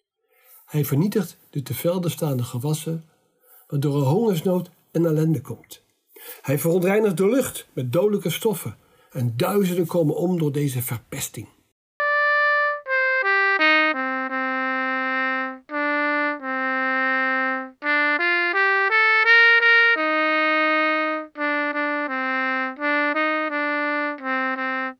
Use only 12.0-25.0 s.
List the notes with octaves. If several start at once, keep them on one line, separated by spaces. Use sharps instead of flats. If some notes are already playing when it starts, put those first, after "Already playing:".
Already playing: D5
C5
G4
D#4
C4
C4
D4
C4
D4
F4
G4
A4
A#4
A#4
D#4
D4
D4
C4
D4
D#4
D4
C4
C4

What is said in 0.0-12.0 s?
Hij vernietigt de te staande gewassen, waardoor er hongersnood en ellende komt. Hij verontreinigt de lucht met dodelijke stoffen en duizenden komen om door deze verpesting.